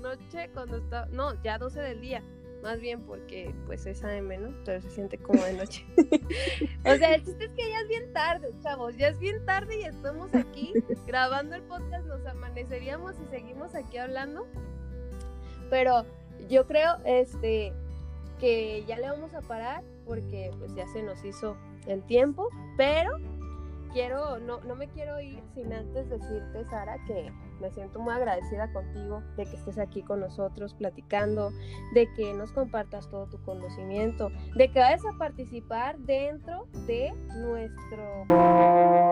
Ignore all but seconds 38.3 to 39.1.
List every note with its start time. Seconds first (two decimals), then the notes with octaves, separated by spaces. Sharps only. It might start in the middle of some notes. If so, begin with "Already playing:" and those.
Already playing: F3 E4
38.97 F4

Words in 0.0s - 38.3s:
noche cuando está, no, ya 12 del día, más bien porque pues es AM, ¿no? Pero se siente como de noche. o sea, el chiste es que ya es bien tarde, chavos, ya es bien tarde y estamos aquí grabando el podcast, nos amaneceríamos y seguimos aquí hablando. Pero yo creo este que ya le vamos a parar porque pues ya se nos hizo el tiempo, pero quiero, no, no me quiero ir sin antes decirte, Sara, que me siento muy agradecida contigo de que estés aquí con nosotros platicando, de que nos compartas todo tu conocimiento, de que vayas a participar dentro de nuestro